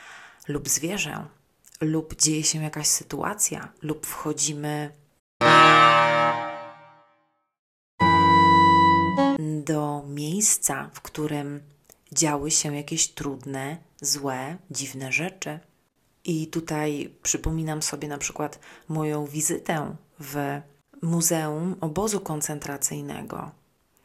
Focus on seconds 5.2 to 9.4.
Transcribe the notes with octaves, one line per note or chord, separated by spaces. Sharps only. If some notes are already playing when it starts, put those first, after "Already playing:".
A#2 D#3
F#2 E3 B5
C#4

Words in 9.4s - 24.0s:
do miejsca, w którym działy się jakieś trudne, złe, dziwne rzeczy. I tutaj przypominam sobie na przykład moją wizytę w Muzeum Obozu Koncentracyjnego